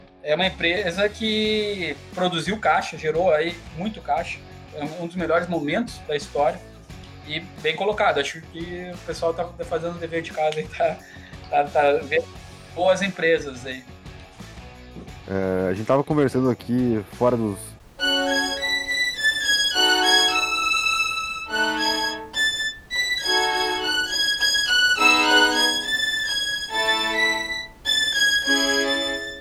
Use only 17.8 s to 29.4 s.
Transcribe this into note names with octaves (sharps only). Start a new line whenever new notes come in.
C#4 F#4 A4 F#6
G#6
B6
B6
A6
G#6
D#4 F#4 A4 F#6
G#6
E6
A3 D#4 A4 F#6
G#6
A6
B6
D#4 F#4 A4 G#6
G#6
F#6
G#6
G#6
F#6
B3 D#4 G#4 E6
F#6
G#6
A6
G#6
A3 E4 A4 A6
B6
A6
G#6
C#4 E4 G#4 G#6
A6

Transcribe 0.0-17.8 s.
É uma empresa que produziu caixa, gerou aí muito caixa, é um dos melhores momentos da história e bem colocado. Acho que o pessoal está fazendo o dever de casa e está tá, tá vendo boas empresas aí. É, a gente estava conversando aqui, fora dos,